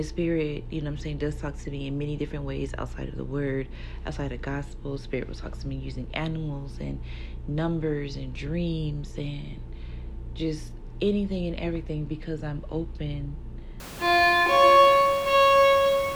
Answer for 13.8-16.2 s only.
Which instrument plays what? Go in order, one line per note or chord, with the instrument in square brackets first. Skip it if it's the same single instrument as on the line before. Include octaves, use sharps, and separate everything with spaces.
[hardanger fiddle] F4
C#5
C#5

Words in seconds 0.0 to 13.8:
Spirit, you know I'm saying, does talk to me in many different ways outside of the word, outside of gospel. Spirit will talk to me using animals and numbers and dreams and just anything and everything because I'm open